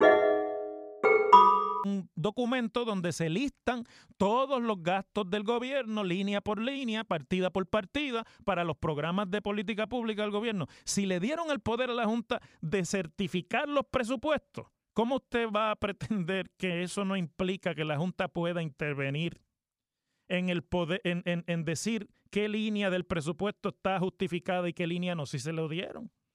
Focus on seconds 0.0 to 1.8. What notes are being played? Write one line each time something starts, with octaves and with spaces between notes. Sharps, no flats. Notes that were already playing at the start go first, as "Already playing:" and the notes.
D#4 G#4 B4 D#5 E5 F#5
G#4 A4 B4 G5
B5 D6 D#6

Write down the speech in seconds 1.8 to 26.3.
documento donde se listan todos los gastos del gobierno, línea por línea, partida por partida, para los programas de política pública del gobierno. Si le dieron el poder a la Junta de certificar los presupuestos, ¿cómo usted va a pretender que eso no implica que la Junta pueda intervenir en el poder, en, en, decir qué línea del presupuesto está justificada y qué línea no, si se lo dieron.